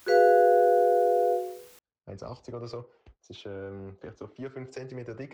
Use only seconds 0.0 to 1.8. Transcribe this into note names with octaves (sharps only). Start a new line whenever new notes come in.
F#4 G#4 B4 F5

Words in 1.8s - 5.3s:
1,80 oder so. Es ist ähm, vielleicht so 4-5 cm dick.